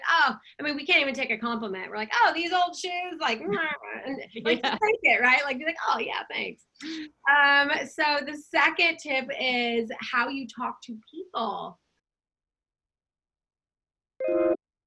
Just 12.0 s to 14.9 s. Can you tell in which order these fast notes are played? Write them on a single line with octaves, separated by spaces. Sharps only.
C5 D#5 F4 E4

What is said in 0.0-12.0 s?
oh, I mean, we can't even take a compliment. We're like, oh, these old shoes, like, and like yeah. take it, right? Like, you're like, oh yeah, thanks. Um, so the second tip is how you talk to people.